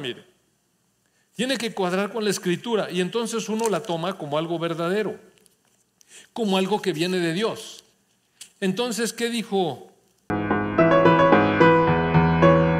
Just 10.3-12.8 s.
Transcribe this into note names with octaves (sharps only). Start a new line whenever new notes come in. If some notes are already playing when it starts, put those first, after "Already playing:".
Already playing: G#2 E3
G#2
E3 E5
C#5
E3 B4
C#5
G#2
E3 B4
E2
E2
E3 C#5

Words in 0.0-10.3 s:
mire. Tiene que cuadrar con la escritura y entonces uno la toma como algo verdadero, como algo que viene de Dios. Entonces, ¿qué dijo?